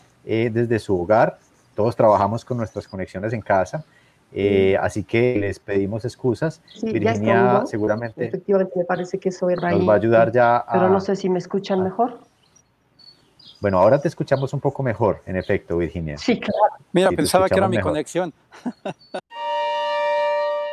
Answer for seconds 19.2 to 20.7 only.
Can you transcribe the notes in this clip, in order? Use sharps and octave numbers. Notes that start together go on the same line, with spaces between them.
D5 A#5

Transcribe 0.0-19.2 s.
eh, desde su hogar. Todos trabajamos con nuestras conexiones en casa, eh, así que les pedimos excusas. Sí, Virginia seguramente Efectivamente, me parece que eso era nos ahí, va a ayudar ya a... Pero no sé si me escuchan a, mejor. Bueno, ahora te escuchamos un poco mejor, en efecto, Virginia. Sí, claro. Mira, Sí, pensaba que era mi conexión.